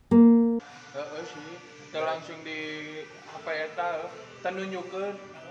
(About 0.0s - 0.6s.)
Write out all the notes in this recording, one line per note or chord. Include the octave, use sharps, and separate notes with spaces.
A#3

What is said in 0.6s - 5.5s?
Heeh sih. Teu langsung di apa eta teu nunjukeun